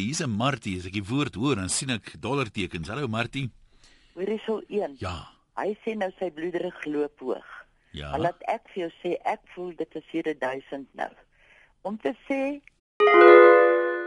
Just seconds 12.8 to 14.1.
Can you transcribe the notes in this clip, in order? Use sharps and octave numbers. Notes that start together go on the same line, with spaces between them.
G#4
F5
F4
B4
D5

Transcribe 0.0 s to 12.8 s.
Hier's 'n Martie, as ek die woord hoor, dan sien ek dollartekens. Hallo Martie. Hoor jy so een? Ja. Hy sê nou sy bloeddruk loop hoog. Ja. Maar laat ek vir jou sê ek voel dit is hier 1000 nou. Om te sê